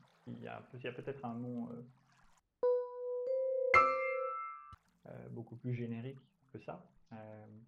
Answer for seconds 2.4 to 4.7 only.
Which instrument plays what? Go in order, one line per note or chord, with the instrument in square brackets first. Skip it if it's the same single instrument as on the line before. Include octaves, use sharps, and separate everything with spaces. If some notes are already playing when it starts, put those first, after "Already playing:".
[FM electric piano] B4
[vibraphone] C5
[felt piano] D6 E6 C7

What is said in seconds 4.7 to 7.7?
beaucoup plus générique que ça. Euh,